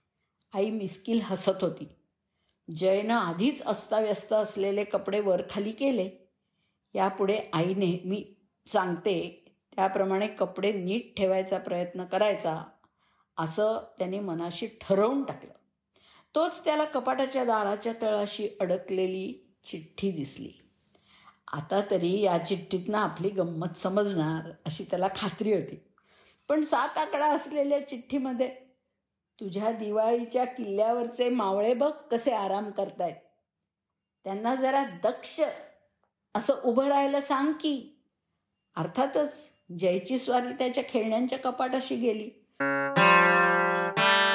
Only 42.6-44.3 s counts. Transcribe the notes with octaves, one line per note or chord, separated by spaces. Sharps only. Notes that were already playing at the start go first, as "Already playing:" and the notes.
Already playing: C#3
F3 G3
G3 A3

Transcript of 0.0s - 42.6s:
आई मिस्किल हसत होती. जयनं आधीच अस्ताव्यस्त असलेले कपडे वरखाली केले. यापुढे आई नेहमी सांगते त्याप्रमाणे कपडे नीट ठेवायचा प्रयत्न करायचा असं त्याने मनाशी ठरवून टाकलं. तोच त्याला कपाटाच्या दाराच्या तळाशी अडकलेली चिठ्ठी दिसली. आता तरी या चिठ्ठीतनं आपली गंमत समजणार अशी त्याला खात्री होती. पण सात आकडा असलेल्या चिठ्ठीमध्ये तुझ्या दिवाळीच्या किल्ल्यावरचे मावळे बघ कसे आराम करतायत. त्यांना जरा दक्ष असं उभं राहायला सांग की. अर्थातच जयची स्वारी त्याच्या खेळण्यांच्या कपाटाशी गेली.